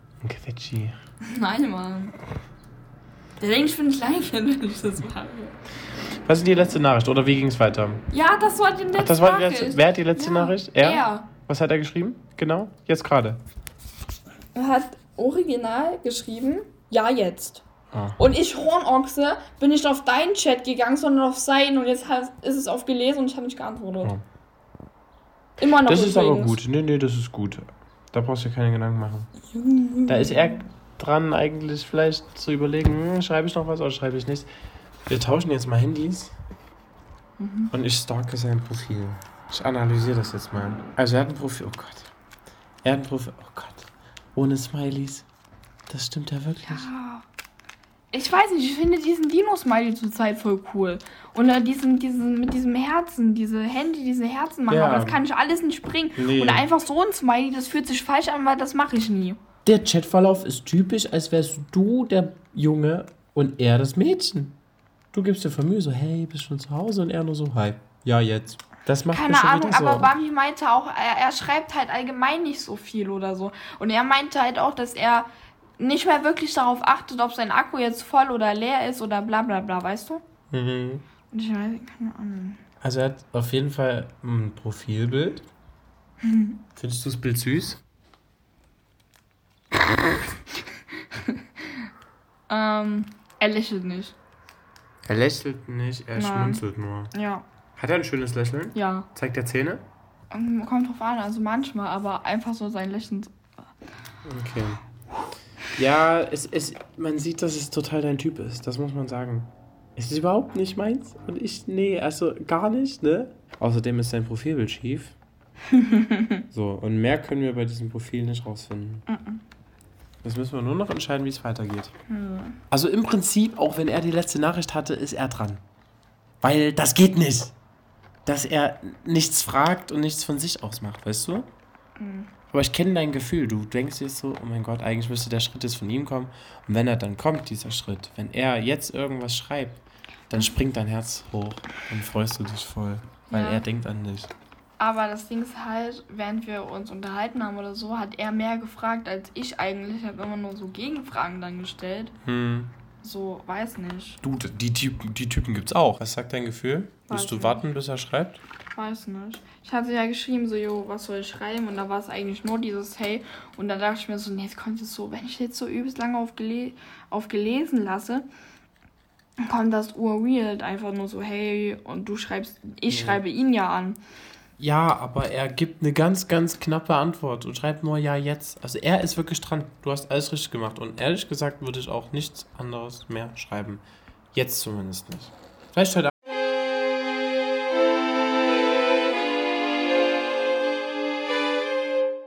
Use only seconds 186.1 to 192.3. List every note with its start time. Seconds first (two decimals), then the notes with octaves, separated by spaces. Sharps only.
186.28 C4 G#4 C5
187.00 C5
187.71 C4 E4 A4
188.43 B4
189.14 B3 D4 F4 G#4
189.85 C5
190.57 D4 G#4
191.28 B4 D5
191.64 C5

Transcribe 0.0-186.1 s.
Ein Quetschi. Nein, Mann. Der denkt, ich bin ein Kleinkind, wenn ich das mache. Was ist die letzte Nachricht? Oder wie ging es weiter? Ja, das war die letzte Ach, das war die Nachricht. letzte. Wer hat die letzte Ja, Nachricht? Er? Er. Was hat er geschrieben? Genau. Jetzt gerade. Er hat original geschrieben, ja, jetzt. Ah. Und ich, Hornochse, bin nicht auf deinen Chat gegangen, sondern auf seinen und jetzt ist es auf gelesen und ich habe nicht geantwortet. Oh. Immer noch Das ist aber übrigens. gut. Nee, nee, das ist gut. Da brauchst du dir keine Gedanken machen. Da ist er dran, eigentlich vielleicht zu überlegen, hm, schreibe ich noch was oder schreibe ich nichts. Wir tauschen jetzt mal Handys. Mhm. Und ich stalke sein Profil. Ich analysiere das jetzt mal. Also er hat ein Profil. Oh Gott. Er hat ein Profil. Oh Gott. Ohne Smileys. Das stimmt ja wirklich. Ja. Ich weiß nicht, ich finde diesen Dino-Smiley zurzeit voll cool. Und äh, diesen, diesen, mit diesem Herzen, diese Hände, diese Herzen machen, Ja. aber das kann ich alles nicht bringen. Nee. Und einfach so ein Smiley, das fühlt sich falsch an, weil das mache ich nie. Der Chatverlauf ist typisch, als wärst du der Junge und er das Mädchen. Du gibst dir von Mühe so, hey, bist schon zu Hause? Und er nur so, hi. Ja, jetzt. Das macht Keine mir Ahnung, aber. Bambi meinte auch, er, er schreibt halt allgemein nicht so viel oder so. Und er meinte halt auch, dass er nicht mehr wirklich darauf achtet, ob sein Akku jetzt voll oder leer ist oder bla bla bla, weißt du? Mhm. Und ich weiß, keine Ahnung. Also er hat auf jeden Fall ein Profilbild. Findest du das Bild süß? Ähm, er lächelt nicht. Er lächelt nicht, er Nein. schmunzelt nur. Ja. Hat er ein schönes Lächeln? Ja. Zeigt er Zähne? Ähm, Kommt drauf an, also manchmal, aber einfach so sein Lächeln. Okay. Ja, es, es, man sieht, dass es total dein Typ ist. Das muss man sagen. Es ist überhaupt nicht meins. Und ich, nee, also gar nicht, ne? Außerdem ist sein Profilbild schief. so, und mehr können wir bei diesem Profil nicht rausfinden. Jetzt müssen wir nur noch entscheiden, wie es weitergeht. Also im Prinzip, auch wenn er die letzte Nachricht hatte, ist er dran. Weil das geht nicht. Dass er nichts fragt und nichts von sich aus macht, weißt du? Aber ich kenne dein Gefühl. Du denkst jetzt so, oh mein Gott, eigentlich müsste der Schritt jetzt von ihm kommen. Und wenn er dann kommt, dieser Schritt, wenn er jetzt irgendwas schreibt, dann springt dein Herz hoch. Dann freust du dich voll. Weil Ja. er denkt an dich. Aber das Ding ist halt, während wir uns unterhalten haben oder so, hat er mehr gefragt als ich eigentlich. Ich habe immer nur so Gegenfragen dann gestellt. Hm. So, weiß nicht. Du, die Typen, die Typen gibt's auch. Was sagt dein Gefühl? Weiß Willst du nicht. warten, bis er schreibt? Weiß nicht. Ich hatte ja geschrieben, so, jo, was soll ich schreiben? Und da war es eigentlich nur dieses Hey. Und dann dachte ich mir so, nee, jetzt kommt es so, wenn ich jetzt so übelst lange auf, gele auf gelesen lasse, kommt das urweird. Einfach nur so, hey, und du schreibst, ich Ja. schreibe ihn ja an. Ja, aber er gibt eine ganz, ganz knappe Antwort und schreibt nur ja jetzt. Also er ist wirklich dran. Du hast alles richtig gemacht. Und ehrlich gesagt würde ich auch nichts anderes mehr schreiben. Jetzt zumindest nicht. Vielleicht heute